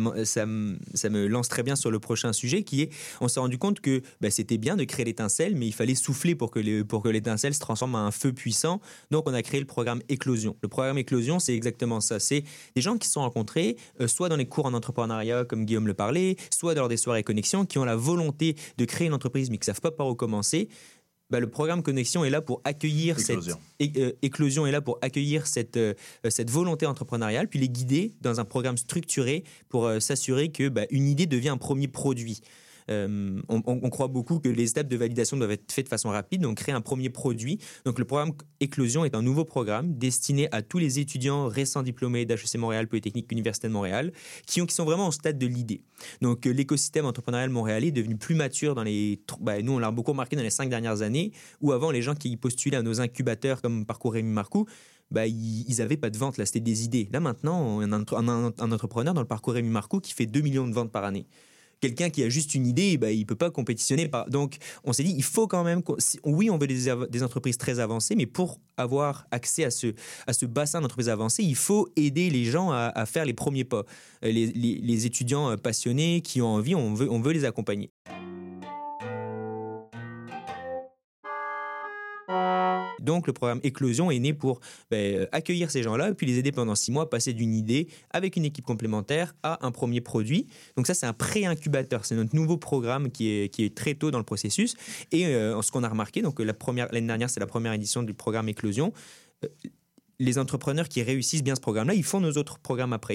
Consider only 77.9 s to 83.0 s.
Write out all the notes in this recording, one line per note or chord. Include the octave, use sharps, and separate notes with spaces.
F#2 F4
D4
A2 B3
E2 A#2
F3 G4
F2 C4
D4 G#4 C6
G#4
F#3 A#4 B5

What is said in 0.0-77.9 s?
ça, me- lance très bien sur le prochain sujet qui est, on s'est rendu compte que ben, c'était bien de créer l'étincelle, mais il fallait souffler pour que, les- pour que l'étincelle se transforme en un feu puissant. Donc on a créé le programme Éclosion. Le programme Éclosion, c'est exactement ça. C'est des gens qui se sont rencontrés, euh, soit dans les cours en entrepreneuriat, comme Guillaume le parlait, soit lors des soirées connexion, qui ont la volonté de créer une entreprise, mais qui ne savent pas par où commencer. Ben, le programme Connexion est là pour accueillir Éclosion. cette é- euh, éclosion est là pour accueillir cette, euh, cette volonté entrepreneuriale, puis les guider dans un programme structuré pour euh, s'assurer que bah, une idée devient un premier produit. Euh, on, croit beaucoup que les étapes de validation doivent être faites de façon rapide, donc créer un premier produit. Donc le programme Éclosion est un nouveau programme destiné à tous les étudiants récents diplômés d'HEC Montréal, Polytechnique, Université de Montréal, qui, ont, qui sont vraiment au stade de l'idée. Donc euh, l'écosystème entrepreneurial montréalais est devenu plus mature dans les... bah, nous, on l'a beaucoup remarqué dans les cinq dernières années, où avant, les gens qui postulaient à nos incubateurs comme Parcours Rémi Marcoux, bah, ils n'avaient pas de vente, là, c'était des idées. Là, maintenant, on a un- un entrepreneur dans le parcours Rémi Marcoux qui fait 2 millions de ventes par année. Quelqu'un qui a juste une idée, bah, il ne peut pas compétitionner. Donc, on s'est dit, il faut quand même. Oui, on veut des, entreprises très avancées, mais pour avoir accès à ce, à ce bassin d'entreprises avancées, il faut aider les gens à, à faire les premiers pas. Euh, Les, les- étudiants euh, passionnés qui ont envie, on veut, on veut les accompagner.